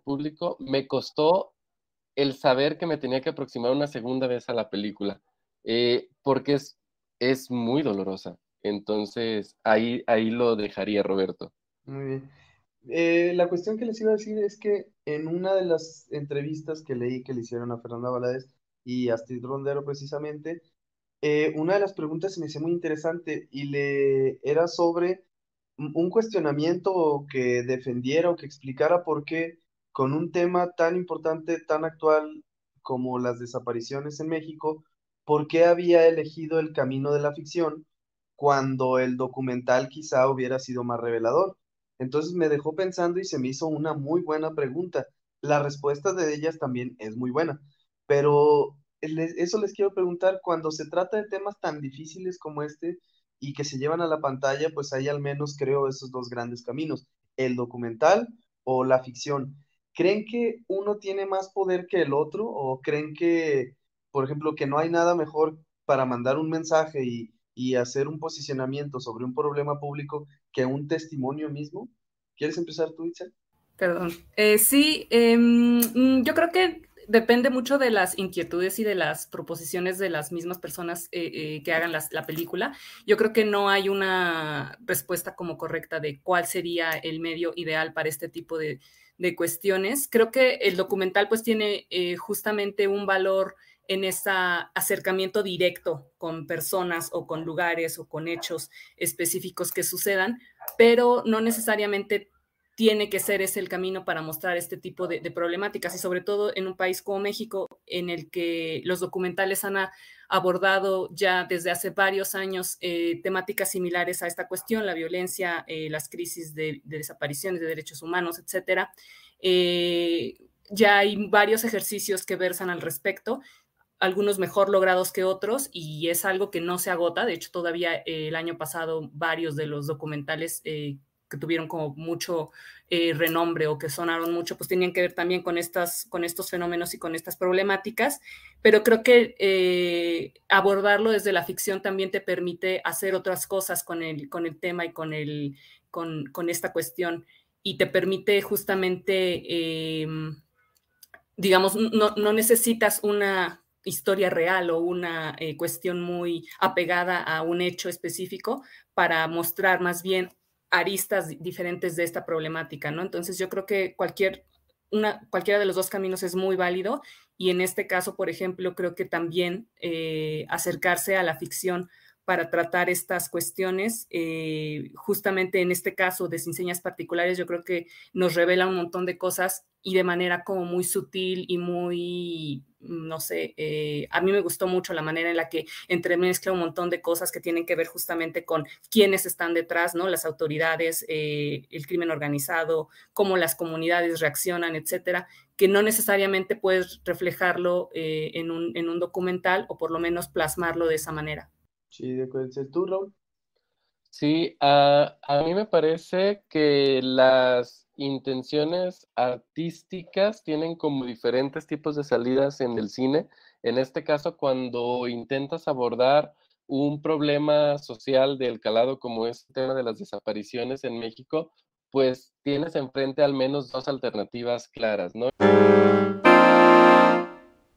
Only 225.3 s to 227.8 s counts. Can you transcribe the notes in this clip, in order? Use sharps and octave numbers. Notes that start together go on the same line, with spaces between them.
G#2 G3
F3 A#3 C4 D4 D#4 F4